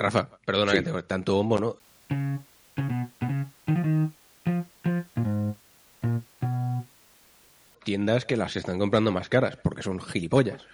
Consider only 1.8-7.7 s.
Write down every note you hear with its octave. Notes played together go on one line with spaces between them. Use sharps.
C#3
C#3
B2
B2
C#3
D#3
F3
D#3
F3
F3
A#2
G#2
A#2
B2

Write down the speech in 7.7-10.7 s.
Tiendas que las están comprando más caras porque son gilipollas.